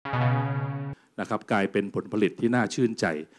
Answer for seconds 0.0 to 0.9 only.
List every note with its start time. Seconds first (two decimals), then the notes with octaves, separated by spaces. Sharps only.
0.05 C#3
0.13 B2
0.21 C#3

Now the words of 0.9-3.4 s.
นะครับ กลายเป็นผลผลิตที่น่าชื่นใจ